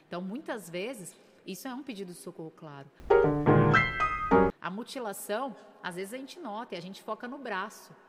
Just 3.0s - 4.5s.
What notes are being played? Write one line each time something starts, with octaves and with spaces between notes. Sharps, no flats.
G4 G#4 A#4 C#5
D3
D2 A#2 D#3 G#3
E6 G6 B6 C7
D#6
F#2 G3 C#4 A#4 G#5